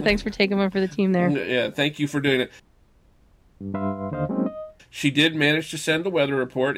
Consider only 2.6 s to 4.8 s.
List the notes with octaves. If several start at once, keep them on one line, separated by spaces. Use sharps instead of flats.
G2
G2 B4 E5 F5 C6
D#2 D3 C5 D#5 F5
F#3 G#3 A#3 C4 C#4 D#4
D#5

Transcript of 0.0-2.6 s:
Thanks for taking one for the team there. Yeah, thank you for doing it.